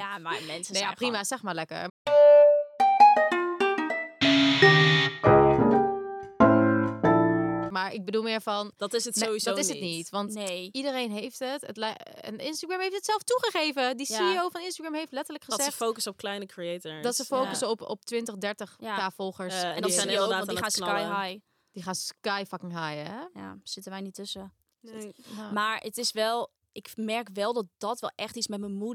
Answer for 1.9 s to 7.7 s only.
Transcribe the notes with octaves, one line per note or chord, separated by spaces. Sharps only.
D4
G5
G#5
D#5
F4
G4
D#4
E5
C#3 C#4 D4 E5
D#3 G4 A#6
C#2 G#4 B4 D#5 D6
C#3 G#3 A#3 C#4 D4 G#4
G4 G5
A2 C#4 C5 E5 C6 F6
A#1 E4 A4 A6